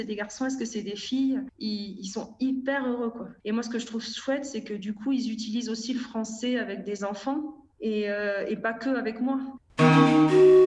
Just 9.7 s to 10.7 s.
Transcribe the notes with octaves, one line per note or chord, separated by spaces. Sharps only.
D#3 B3
C#4
D#4
F#4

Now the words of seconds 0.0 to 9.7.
des garçons Est-ce que c'est des filles? Ils, ils, sont hyper heureux, quoi. Et moi, ce que je trouve chouette, c'est que du coup, ils utilisent aussi le français avec des enfants. Et, et, pas que avec moi.